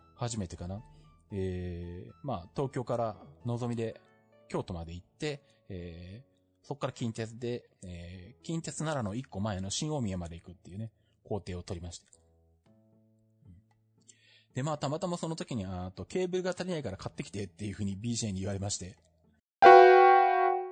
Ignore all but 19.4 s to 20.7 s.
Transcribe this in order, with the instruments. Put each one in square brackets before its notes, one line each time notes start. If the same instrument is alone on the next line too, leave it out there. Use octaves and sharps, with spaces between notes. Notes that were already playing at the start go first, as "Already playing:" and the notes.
[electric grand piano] F#4 B4 F5 G5